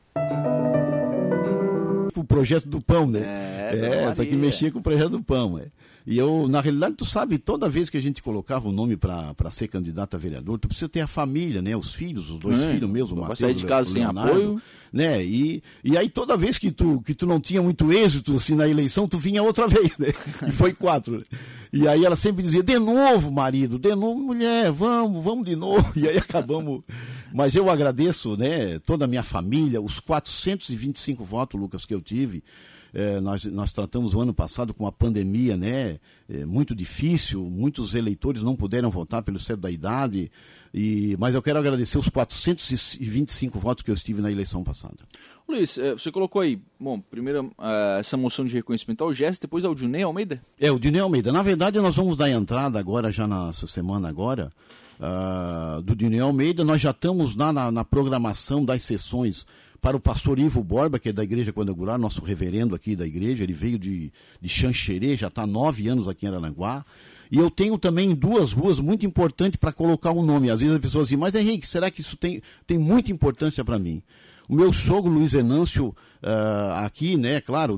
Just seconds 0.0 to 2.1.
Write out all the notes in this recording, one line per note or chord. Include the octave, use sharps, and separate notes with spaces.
D3 E5
D3
B3 D#5
D3
D#5
D3 D5
D3 D5
B3
F#3 C#5
E3 B4
G3
G3
E3
G3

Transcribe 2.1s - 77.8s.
com o projeto do pão, né? É, é essa que mexia com o projeto do pão. É. E eu, na realidade, tu sabe, toda vez que a gente colocava o um nome para ser candidato a vereador, tu precisa ter a família, né? Os filhos, os dois é, filhos mesmo, o Matheus, sair de casa sem apoio. Né? E, e aí toda vez que tu, que tu não tinha muito êxito assim, na eleição, tu vinha outra vez, né? E foi quatro. Né? E aí ela sempre dizia, de novo, marido, de novo, mulher, vamos, vamos de novo. E aí acabamos. Mas eu agradeço, né, toda a minha família, os 425 votos, Lucas, que eu tive. É, nós, nós tratamos o ano passado com a pandemia, né? É, muito difícil, muitos eleitores não puderam votar pelo cedo da idade, e, mas eu quero agradecer os 425 votos que eu estive na eleição passada. Luiz, é, você colocou aí, bom, primeiro é, essa moção de reconhecimento ao GES, depois ao Dinei Almeida? É, o Dinei Almeida. Na verdade, nós vamos dar entrada agora, já nessa semana agora, uh, do Dinei Almeida, nós já estamos lá na, na programação das sessões para o pastor Ivo Borba, que é da Igreja Quadrangular, nosso reverendo aqui da igreja, ele veio de, de Xanxerê, já está nove anos aqui em Aranguá. E eu tenho também duas ruas muito importantes para colocar o um nome. Às vezes as pessoas dizem, mas Henrique, será que isso tem, tem muita importância para mim? O meu sogro Luiz Enâncio, uh, aqui, né, claro,